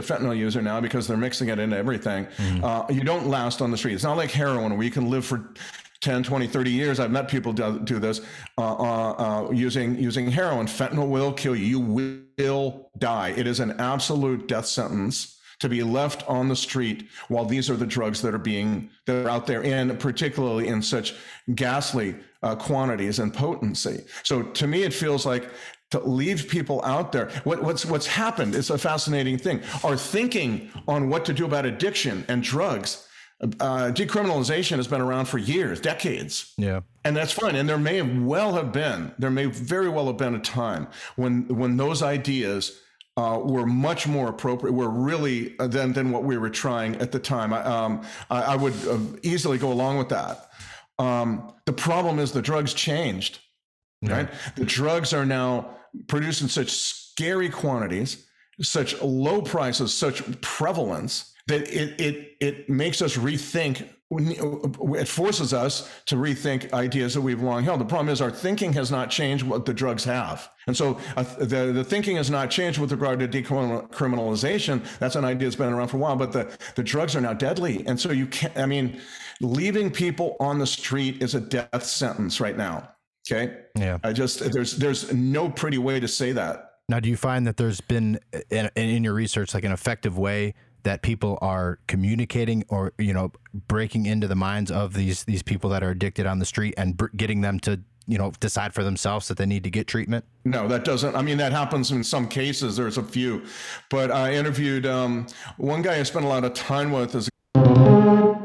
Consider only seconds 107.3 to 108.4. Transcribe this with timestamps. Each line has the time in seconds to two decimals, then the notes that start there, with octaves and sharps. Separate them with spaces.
107.55 C3
107.65 B2
107.76 C3
107.86 G#3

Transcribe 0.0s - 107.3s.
a fentanyl user now because they're mixing it into everything. Uh, you don't last on the street. It's not like heroin where you can live for 10, 20, 30 years. I've met people do, do this uh, uh, uh, using using heroin. Fentanyl will kill you. You will die. It is an absolute death sentence to be left on the street while these are the drugs that are being that are out there and particularly in such ghastly uh, quantities and potency so to me it feels like to leave people out there what, what's what's happened It's a fascinating thing our thinking on what to do about addiction and drugs uh, decriminalization has been around for years decades Yeah. and that's fine. And there may well have been, there may very well have been a time when when those ideas uh, were much more appropriate, were really uh, than than what we were trying at the time. I, um, I, I would uh, easily go along with that. Um, the problem is the drugs changed, right? The drugs are now produced in such scary quantities, such low prices, such prevalence that it it it makes us rethink. It forces us to rethink ideas that we've long held. The problem is our thinking has not changed what the drugs have, and so uh, the the thinking has not changed with regard to decriminalization. That's an idea that's been around for a while, but the the drugs are now deadly, and so you can't. I mean, leaving people on the street is a death sentence right now. Okay. Yeah. I just there's there's no pretty way to say that. Now, do you find that there's been in, in your research like an effective way that people are communicating or you know breaking into the minds of these these people that are addicted on the street and br- getting them to you know decide for themselves that they need to get treatment? No, that doesn't. I mean, that happens in some cases. There's a few, but I interviewed um, one guy I spent a lot of time with is a